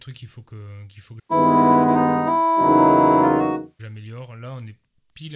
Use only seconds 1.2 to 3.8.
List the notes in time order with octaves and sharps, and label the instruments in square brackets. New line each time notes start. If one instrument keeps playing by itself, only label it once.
[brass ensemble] G2 D#3 G#3 B3 [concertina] E4
[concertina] E4
D#4
E4
[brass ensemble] E2 C#3 F#3 A#3 D#4
[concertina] F4
F#4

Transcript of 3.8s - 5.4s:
j'améliore. Là, on est pile